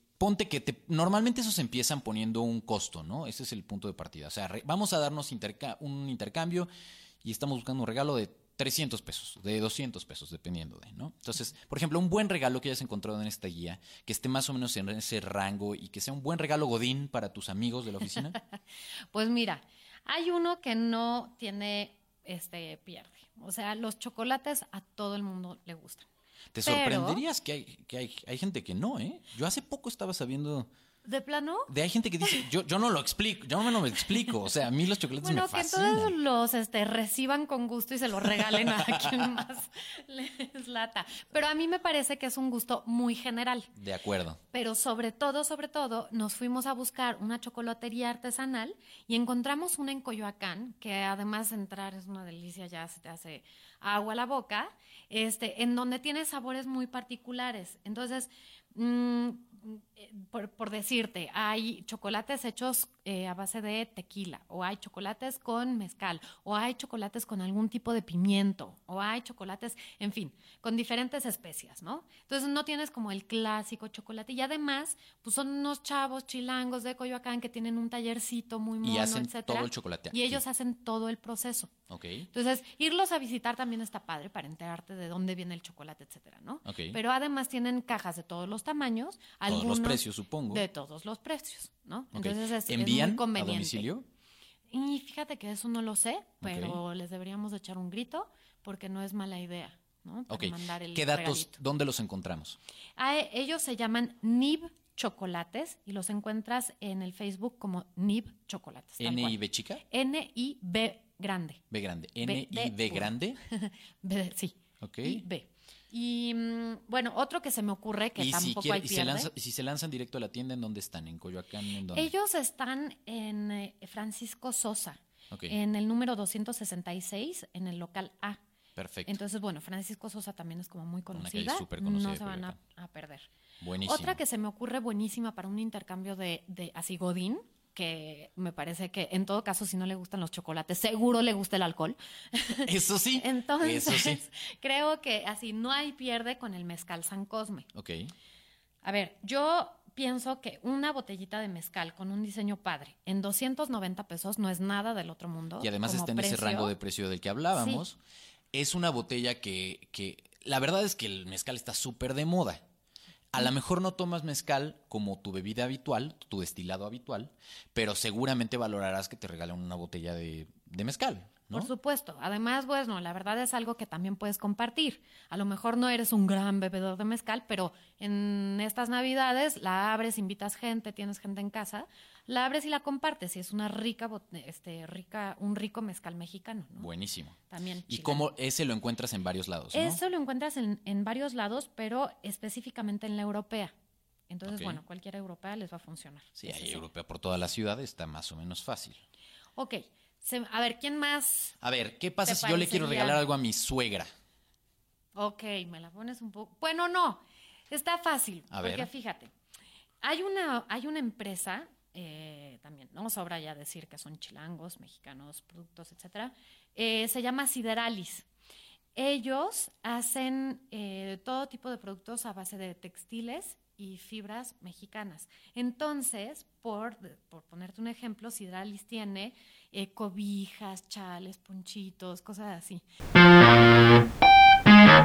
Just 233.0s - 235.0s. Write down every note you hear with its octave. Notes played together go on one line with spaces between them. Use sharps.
F3
A#2
G5
G#3
D#2